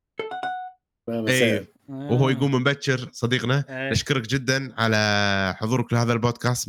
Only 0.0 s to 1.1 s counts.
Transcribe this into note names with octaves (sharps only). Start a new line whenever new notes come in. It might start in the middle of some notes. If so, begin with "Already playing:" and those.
A4
F#5
F#5